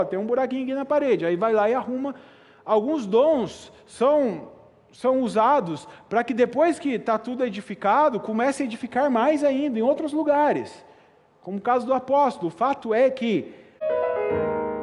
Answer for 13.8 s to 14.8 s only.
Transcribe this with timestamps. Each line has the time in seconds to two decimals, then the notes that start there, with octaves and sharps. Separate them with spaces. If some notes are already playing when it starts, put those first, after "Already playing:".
Already playing: C#5 D#5
13.90 B4
14.02 E5
14.16 G#4
14.30 D#2 D#3 G#3 A#4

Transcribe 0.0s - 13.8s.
tem um buraquinho aqui na parede. Aí vai lá e arruma Alguns dons são, são usados para que depois que está tudo edificado, comece a edificar mais ainda em outros lugares. Como o caso do apóstolo. O fato é que